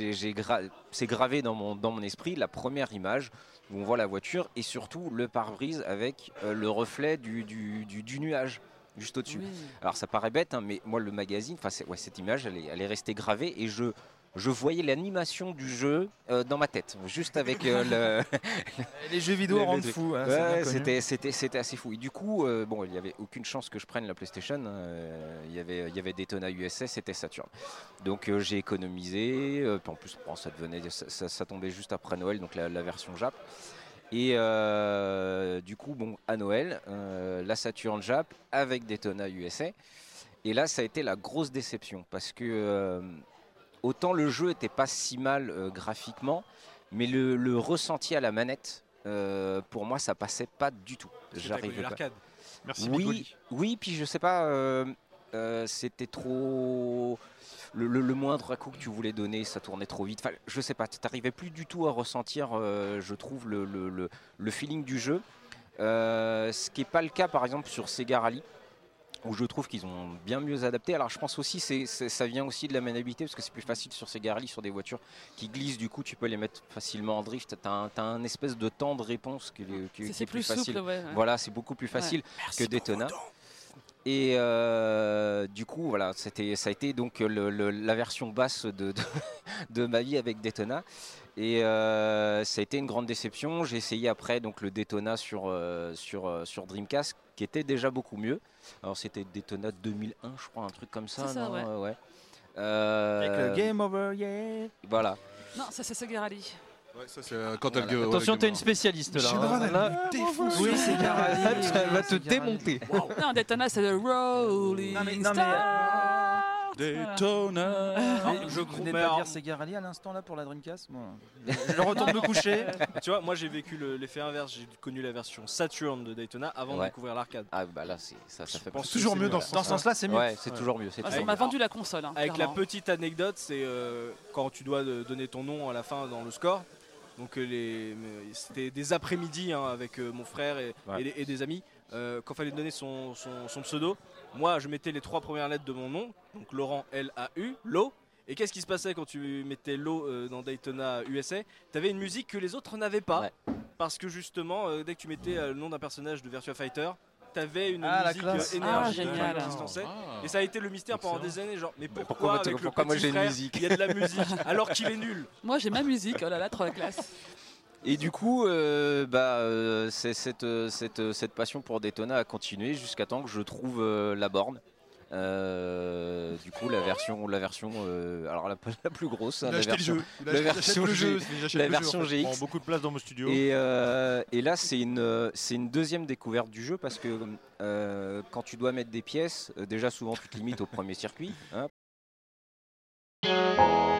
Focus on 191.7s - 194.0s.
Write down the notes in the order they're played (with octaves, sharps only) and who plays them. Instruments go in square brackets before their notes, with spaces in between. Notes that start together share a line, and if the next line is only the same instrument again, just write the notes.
[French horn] F#3 [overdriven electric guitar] G#3
[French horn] E2 [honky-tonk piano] C5 G#5 A#5